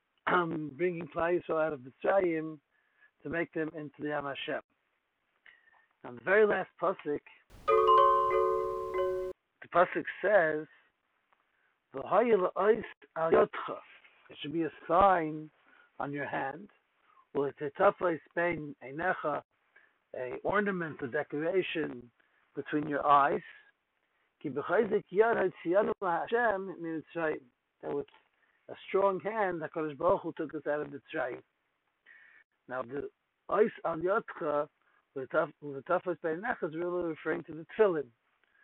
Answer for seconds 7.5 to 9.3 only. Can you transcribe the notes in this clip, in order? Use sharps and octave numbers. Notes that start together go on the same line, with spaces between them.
F#4 A4 C#5 D#6
C#6
C6
C#5 C#6
F#4 A4 C#5
F#4 C#5